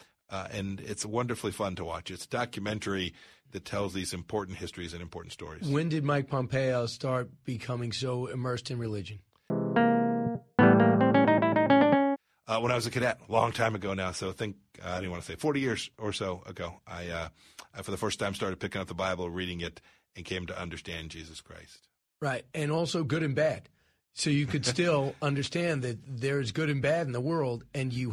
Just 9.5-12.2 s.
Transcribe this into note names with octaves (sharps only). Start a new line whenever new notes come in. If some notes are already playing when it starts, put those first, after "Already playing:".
Already playing: C3 E3 G#3
A#3
A2 E3 G3 B3
A#3
C4
C#4
D#4
E4
D#4
C#4
D4
C#4